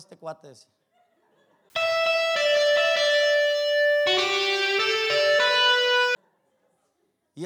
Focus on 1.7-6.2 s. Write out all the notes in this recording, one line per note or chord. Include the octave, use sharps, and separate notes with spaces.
E5
E5
D5
D5
E5
D5
F#4
G4
A4
D5
B4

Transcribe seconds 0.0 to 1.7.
este cuate.